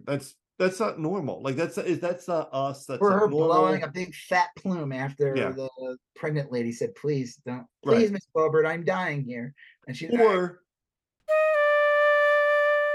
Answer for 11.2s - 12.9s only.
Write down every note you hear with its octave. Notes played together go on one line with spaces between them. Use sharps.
D#5
D5